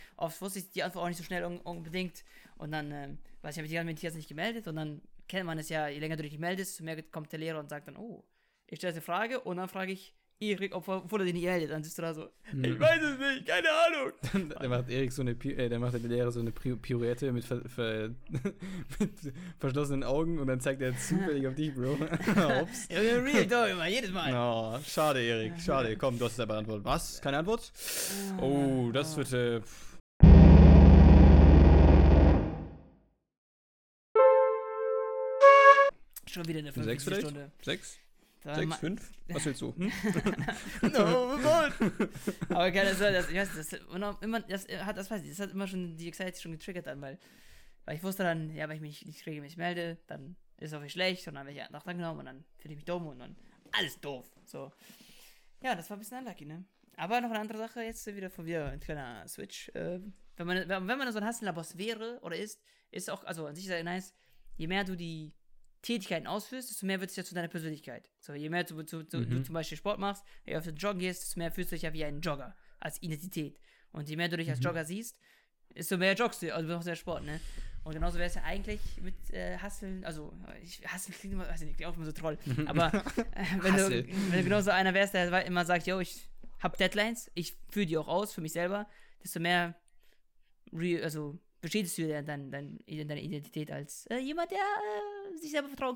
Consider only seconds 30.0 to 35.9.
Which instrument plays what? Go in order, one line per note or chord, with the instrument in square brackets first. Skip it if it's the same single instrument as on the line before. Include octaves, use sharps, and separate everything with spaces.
[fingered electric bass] G#1 D2 E3 G3
[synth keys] A4 C5
[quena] C#5